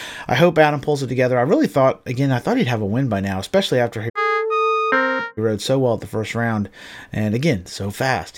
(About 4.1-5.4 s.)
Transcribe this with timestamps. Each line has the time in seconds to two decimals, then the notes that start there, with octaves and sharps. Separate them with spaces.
4.16 G#4 A4
4.51 D#6
4.92 C4 A#4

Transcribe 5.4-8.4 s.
rode so well at the first round, and again, so fast.